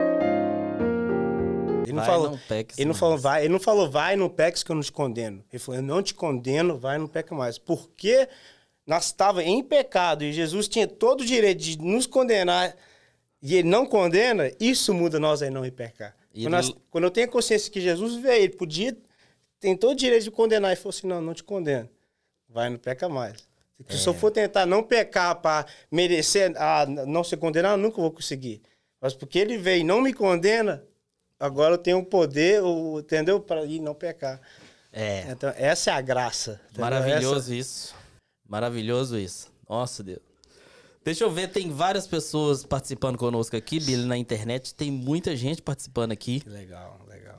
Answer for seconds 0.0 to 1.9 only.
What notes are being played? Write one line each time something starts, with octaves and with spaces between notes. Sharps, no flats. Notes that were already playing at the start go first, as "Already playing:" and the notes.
Already playing: F3 C#4 D#4 C5 C#5 D#5
G#2 F4 F5
F3
F2 A#3 A#4
C#3 F3 G4
F2 G4
F3 G#4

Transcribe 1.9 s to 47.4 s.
Ele não Vai, falou, não peques ele não mais. falou, vai, ele não falou, vai, não peques que eu não te condeno. Ele falou, eu não te condeno, vai, não peca mais. Porque nós estávamos em pecado e Jesus tinha todo o direito de nos condenar e ele não condena, isso muda nós aí não ir pecar. Quando, nós- quando eu tenho a consciência que Jesus veio, ele podia, tem todo o direito de condenar. E falou assim, não, não te condeno. Vai, não peca mais. É. Se eu for tentar não pecar para merecer a não ser condenado, eu nunca vou conseguir. Mas porque ele veio e não me condena, agora eu tenho o poder, o, entendeu? Para ir não pecar. É. Então, essa é a graça. entendeu? Maravilhoso isso. Maravilhoso isso. Nossa, Deus. Deixa eu ver, tem várias pessoas participando conosco aqui, Billy, na internet. Tem muita gente participando aqui. Que legal, legal.